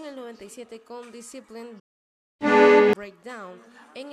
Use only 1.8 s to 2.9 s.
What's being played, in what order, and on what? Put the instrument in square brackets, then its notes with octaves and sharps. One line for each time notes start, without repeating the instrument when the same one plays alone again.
[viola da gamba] G#3 B3 G#4 [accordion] D4